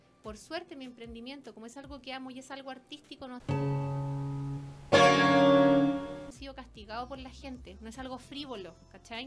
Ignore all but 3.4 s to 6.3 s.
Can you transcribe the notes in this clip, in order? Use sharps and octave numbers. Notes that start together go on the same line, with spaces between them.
C#3 A5
D3 F#3 A#3 C#4 C#5 A5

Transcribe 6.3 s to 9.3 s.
sido castigado por la gente, no es algo frívolo, ¿cachai?